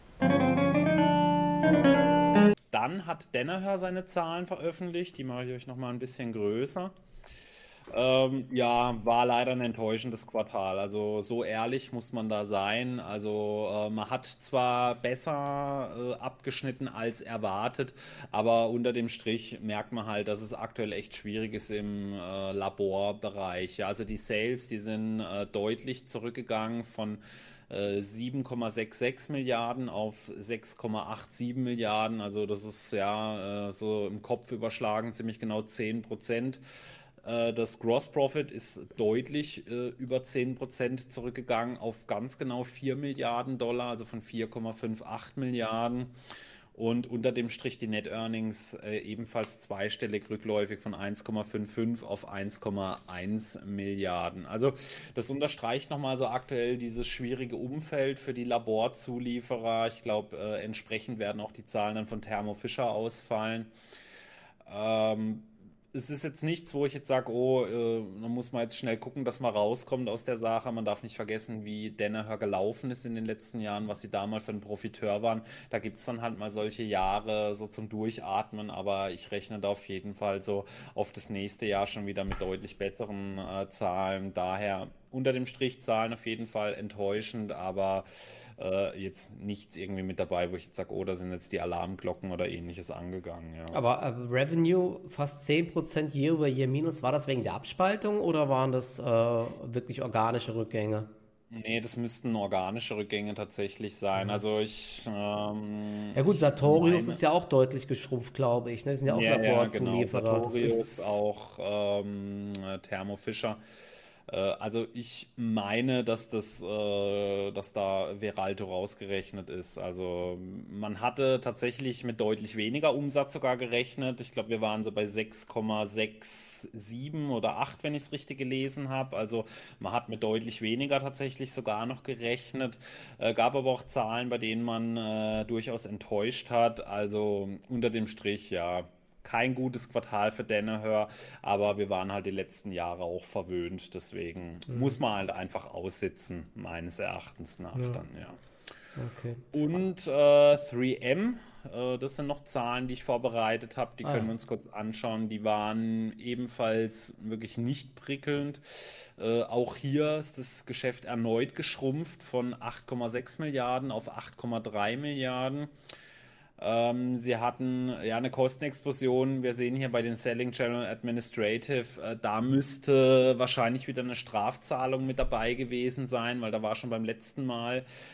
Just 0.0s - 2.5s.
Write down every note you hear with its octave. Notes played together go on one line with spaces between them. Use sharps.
G1 G2 D3 F3 G#3 C4
C#4
C4
C#4
D4
D#4
D4
C#2 C#3 F3 A#3 D#4
D4
C#4
D4
G#3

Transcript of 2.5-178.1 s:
dann hat Danaher seine Zahlen veröffentlicht, die mache ich euch nochmal ein bisschen größer. Ähm, ja, war leider ein enttäuschendes Quartal. Also so ehrlich muss man da sein. Also äh, man hat zwar besser äh, abgeschnitten als erwartet, aber unter dem Strich merkt man halt, dass es aktuell echt schwierig ist im äh, Laborbereich. Also die Sales, die sind äh, deutlich zurückgegangen von 7,66 äh, Milliarden auf 6,87 Milliarden. Also das ist ja äh, so im Kopf überschlagen ziemlich genau 10 Prozent. Äh, das Gross Profit ist deutlich äh, über 10% zurückgegangen auf ganz genau 4 Milliarden Dollar, also von 4,58 Milliarden. Und unter dem Strich die Net Earnings äh, ebenfalls zweistellig rückläufig von 1,55 auf 1,1 Milliarden. Also das unterstreicht nochmal so aktuell dieses schwierige Umfeld für die Laborzulieferer. Ich glaube, entsprechend werden auch die Zahlen dann von Thermo Fisher ausfallen. Ähm, es ist jetzt nichts, wo ich jetzt sage, oh, äh, man muss mal jetzt schnell gucken, dass man rauskommt aus der Sache. Man darf nicht vergessen, wie Danaher gelaufen ist in den letzten Jahren, was sie damals für ein Profiteur waren. Da gibt es dann halt mal solche Jahre so zum Durchatmen, aber ich rechne da auf jeden Fall so auf das nächste Jahr schon wieder mit deutlich besseren äh, Zahlen. Daher unter dem Strich Zahlen auf jeden Fall enttäuschend, aber äh, jetzt nichts irgendwie mit dabei, wo ich jetzt sage, oh, da sind jetzt die Alarmglocken oder ähnliches angegangen. Ja. Aber äh, Revenue fast 10% Year over Year minus, war das wegen der Abspaltung oder waren das äh, wirklich organische Rückgänge? Nee, das müssten organische Rückgänge tatsächlich sein. Mhm. Also ich. Ähm, ja gut, Sartorius meine, ist ja auch deutlich geschrumpft, glaube ich. Ne? Die sind ja auch ja, Laborzulieferer. Ja, genau. Sartorius, auch ähm, Thermo Fischer. Äh, also ich meine, dass das, äh, dass da Veralto rausgerechnet ist. Also man hatte tatsächlich mit deutlich weniger Umsatz sogar gerechnet. Ich glaube, wir waren so bei 6,67 oder 8, wenn ich es richtig gelesen habe. Also man hat mit deutlich weniger tatsächlich sogar noch gerechnet. Äh, gab aber auch Zahlen, bei denen man durchaus enttäuscht hat. Also unter dem Strich, ja, kein gutes Quartal für Danaher, aber wir waren halt die letzten Jahre auch verwöhnt. Deswegen mhm. muss man halt einfach aussitzen, meines Erachtens nach ja. dann, ja. Okay. Und äh, 3M, äh, das sind noch Zahlen, die ich vorbereitet habe, die ah, können wir uns kurz anschauen. Die waren ebenfalls wirklich nicht prickelnd. Äh, auch hier ist das Geschäft erneut geschrumpft von 8,6 Milliarden auf 8,3 Milliarden. Ähm, sie hatten ja eine Kostenexplosion. Wir sehen hier bei den Selling General Administrative, äh, da müsste wahrscheinlich wieder eine Strafzahlung mit dabei gewesen sein, weil da war schon beim letzten Mal,